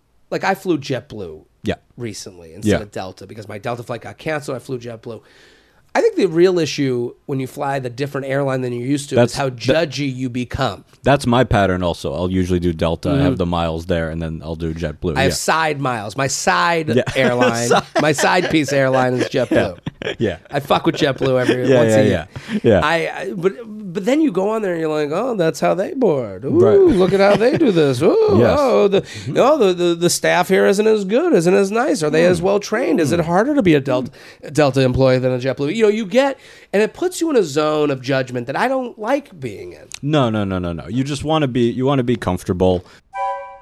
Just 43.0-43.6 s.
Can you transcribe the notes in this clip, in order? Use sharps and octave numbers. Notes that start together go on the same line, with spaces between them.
C#5 G5 B5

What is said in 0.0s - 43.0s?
like I flew JetBlue Yeah. recently instead Yeah. of Delta because my Delta flight got canceled. I flew JetBlue. I think the real issue when you fly the different airline than you're used to That's- is how judgy you become. That's my pattern. Also, I'll usually do Delta. I have the miles there, and then I'll do JetBlue. Mm-hmm. I have yeah. side miles. My side Yeah. airline, my side piece airline is JetBlue. yeah. I fuck with JetBlue every Yeah, once yeah, a year. yeah. Yeah. I, I but but then you go on there and you're like, oh, that's how they board. Ooh, Right. look at how they do this. Ooh, Yes. oh, the oh the, the the staff here isn't as good, isn't as nice. Are they as Hmm. well trained? Is it harder to be a Delta Delta employee than a JetBlue? You know, you get and it puts you in a zone of judgment that I don't like being in. No, no, no, no, no. You just want to be you want to be comfortable